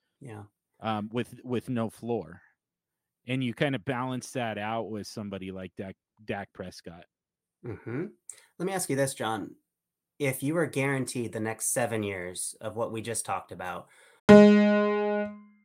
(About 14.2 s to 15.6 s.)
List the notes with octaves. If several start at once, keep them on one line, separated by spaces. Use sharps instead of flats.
G#3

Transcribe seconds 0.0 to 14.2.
Yeah. Um, with with no floor, and you kind of balance that out with somebody like Dak Dak Prescott. Mm-hmm. Let me ask you this, John if you were guaranteed the next seven years of what we just talked about,